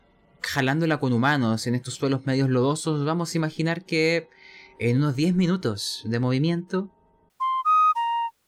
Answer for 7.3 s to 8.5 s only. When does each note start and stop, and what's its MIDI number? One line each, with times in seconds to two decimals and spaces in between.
7.40 7.61 84
7.65 7.91 87
7.95 8.26 82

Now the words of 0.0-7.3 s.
jalándola con humanos en estos suelos medios lodosos, vamos a imaginar que en unos 10 minutos de movimiento